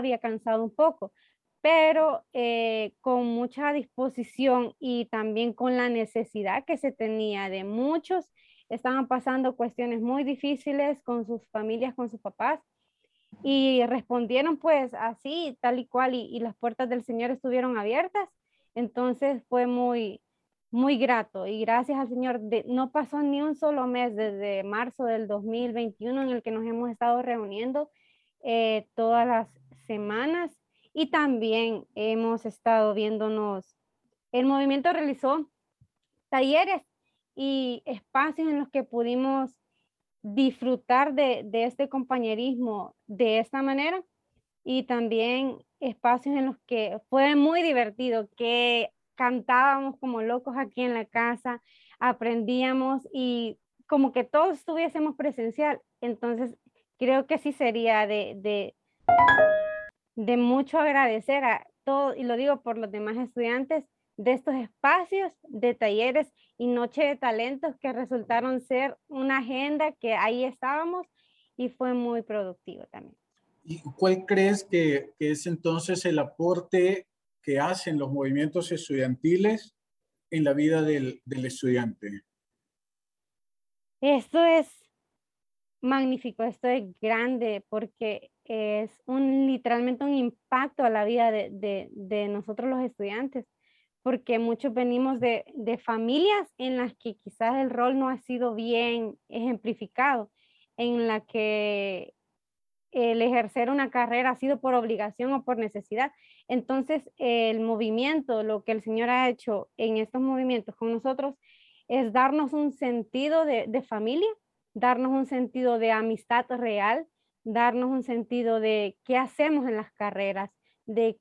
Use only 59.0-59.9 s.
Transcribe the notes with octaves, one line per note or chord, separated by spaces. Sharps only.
F5
B5
G#6
D#5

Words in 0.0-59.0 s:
había cansado un poco, pero eh, con mucha disposición y también con la necesidad que se tenía de muchos, estaban pasando cuestiones muy difíciles con sus familias, con sus papás, y respondieron pues así, tal y cual, y, las puertas del Señor estuvieron abiertas. Entonces fue muy, muy grato y gracias al Señor, de, no pasó ni un solo mes desde marzo del 2021 en el que nos hemos estado reuniendo eh, todas las semanas y también hemos estado viéndonos. El movimiento realizó talleres y espacios en los que pudimos disfrutar de, este compañerismo de esta manera y también espacios en los que fue muy divertido, que cantábamos como locos aquí en la casa, aprendíamos y como que todos estuviésemos presencial. Entonces, creo que sí sería de, de,